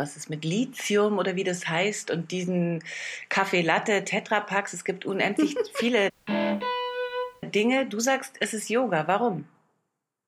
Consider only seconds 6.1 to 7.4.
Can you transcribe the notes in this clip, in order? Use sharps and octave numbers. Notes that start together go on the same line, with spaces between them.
G#3 D4 E4
B4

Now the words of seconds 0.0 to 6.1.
Was ist mit Lithium oder wie das heißt? Und diesen Kaffee Latte, Tetrapacks? Es gibt unendlich viele